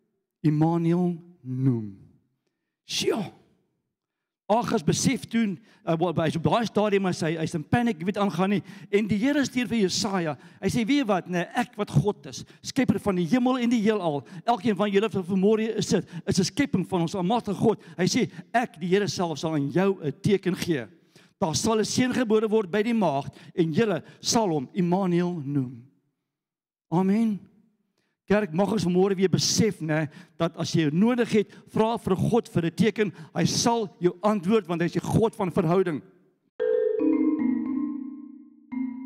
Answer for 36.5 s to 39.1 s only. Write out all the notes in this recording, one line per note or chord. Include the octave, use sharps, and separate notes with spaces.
A4 B4
G#4 A#4
C#4 D#4
C4 D4
A#3 C4
C4 D4
A#3 C4